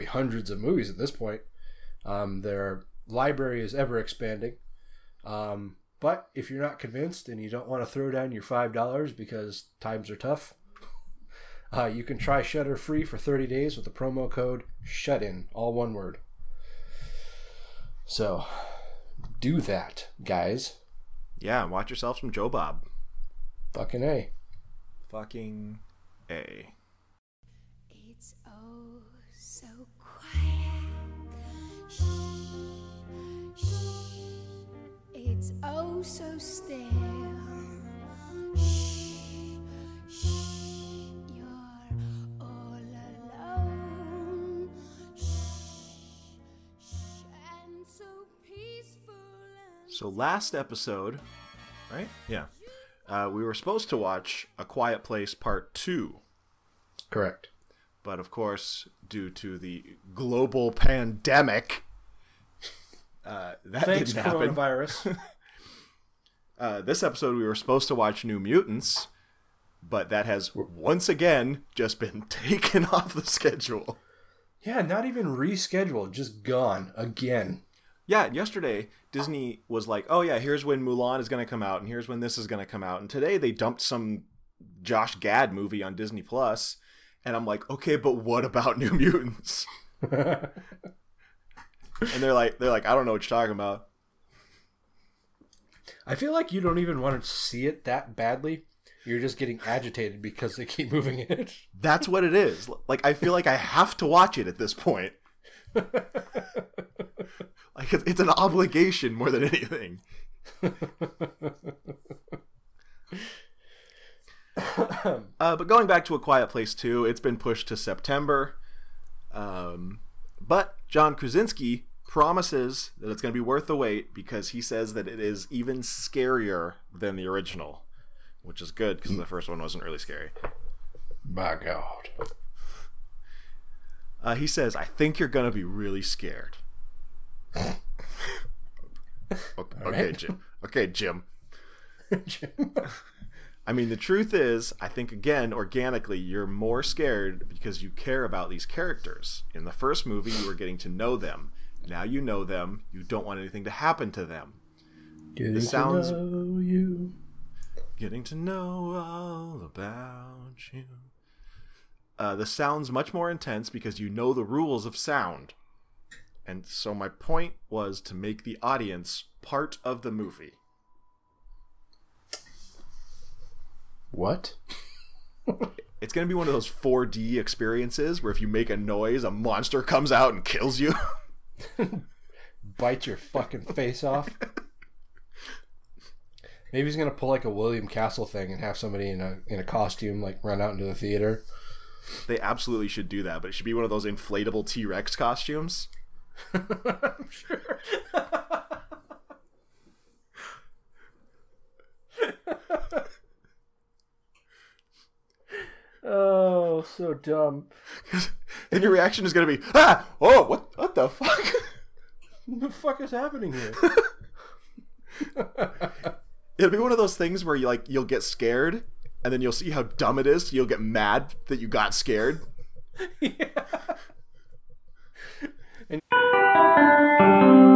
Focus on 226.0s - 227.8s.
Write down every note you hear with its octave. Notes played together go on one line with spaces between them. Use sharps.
B4
G4
E4
D4
D4
G3
C4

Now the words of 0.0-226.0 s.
be hundreds of movies at this point. Um, their library is ever expanding. Um, but if you're not convinced and you don't want to throw down your five dollars because times are tough, uh, you can try Shudder free for 30 days with the promo code SHUTIN, all one word. So, do that, guys. Yeah, watch yourself some Joe Bob. Fucking A. Fucking A. It's oh so quiet. Shh, shh. It's oh so still. So last episode, right? Yeah. Uh, we were supposed to watch A Quiet Place Part 2. Correct. But of course, due to the global pandemic, uh, that Thanks, didn't happen. coronavirus. Uh, this episode, we were supposed to watch New Mutants, but that has once again just been taken off the schedule. yeah, not even rescheduled, just gone again. Yeah, yesterday Disney was like, "Oh yeah, here's when Mulan is going to come out, and here's when this is going to come out." And today they dumped some Josh Gad movie on Disney Plus, and I'm like, "Okay, but what about New Mutants?" and they're like, "They're like, I don't know what you're talking about." I feel like you don't even want to see it that badly. You're just getting agitated because they keep moving it. That's what it is. Like, I feel like I have to watch it at this point. like, it's, it's an obligation more than anything. uh, but going back to A Quiet Place 2, it's been pushed to September. Um, but John Krasinski promises that it's going to be worth the wait because he says that it is even scarier than the original, which is good because the first one wasn't really scary. By God. Uh, he says, I think you're going to be really scared. okay, okay, right. Jim. Okay, Jim. I mean, the truth is, I think, again, organically, you're more scared because you care about these characters. In the first movie, you were getting to know them. Now you know them. You don't want anything to happen to them. Getting sounds- to know you. Getting to know all about you. Uh, the sound's much more intense because you know the rules of sound. And so my point was to make the audience part of the movie. What? It's going to be one of those 4D experiences where if you make a noise, a monster comes out and kills you. Bite your fucking face off. Maybe he's gonna pull like a William Castle thing and have somebody in a in a costume like run out into the theater. They absolutely should do that, but it should be one of those inflatable T Rex costumes. Oh, so dumb. Then your reaction is going to be, ah, oh, what, what the fuck? What the fuck is happening here? It'll be one of those things where you like you'll get scared, and then you'll see how dumb it is. You'll get mad that you got scared. yeah. and